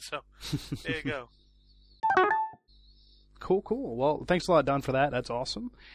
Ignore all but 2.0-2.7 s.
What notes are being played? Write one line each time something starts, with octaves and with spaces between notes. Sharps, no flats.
A5
G5
F#4
G#4
A5